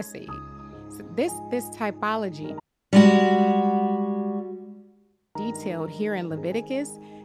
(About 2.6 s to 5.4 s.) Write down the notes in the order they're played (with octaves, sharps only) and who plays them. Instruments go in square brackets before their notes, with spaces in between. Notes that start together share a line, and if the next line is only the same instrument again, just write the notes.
[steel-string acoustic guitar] G3 G#3 F#4